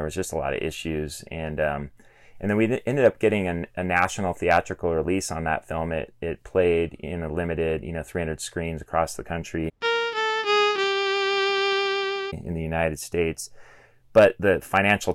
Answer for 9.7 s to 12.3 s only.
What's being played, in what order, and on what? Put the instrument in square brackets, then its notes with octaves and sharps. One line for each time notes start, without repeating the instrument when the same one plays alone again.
[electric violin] A#4
A4
G#4
G4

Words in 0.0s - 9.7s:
there was just a lot of issues. And um, and then we ended up getting an, a national theatrical release on that film. It it played in a limited you know 300 screens across the country